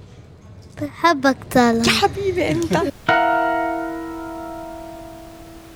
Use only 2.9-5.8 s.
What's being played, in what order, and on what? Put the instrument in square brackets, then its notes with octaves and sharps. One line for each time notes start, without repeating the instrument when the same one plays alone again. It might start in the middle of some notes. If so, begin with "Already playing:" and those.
[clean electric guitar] E4 A#4 F5 F#5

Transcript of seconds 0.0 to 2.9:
بحبك تالا يا حبيبي أنت.